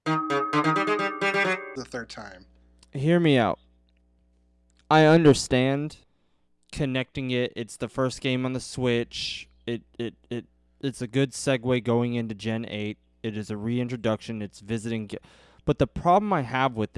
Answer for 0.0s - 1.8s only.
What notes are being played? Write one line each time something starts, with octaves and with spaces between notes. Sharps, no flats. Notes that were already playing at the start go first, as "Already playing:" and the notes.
D#3
C#3
D3
D#3
G3
G#3
G3
G3
G3
F#3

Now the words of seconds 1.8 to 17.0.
the third time. Hear me out. I understand connecting it. It's the first game on the Switch. It it it it's a good segue going into Gen 8. It is a reintroduction. It's visiting but the problem I have with